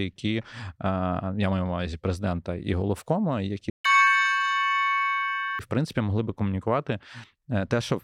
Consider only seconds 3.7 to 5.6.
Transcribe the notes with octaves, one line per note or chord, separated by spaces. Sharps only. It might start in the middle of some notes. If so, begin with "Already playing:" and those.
C#6 G6 A6 C#7 F#7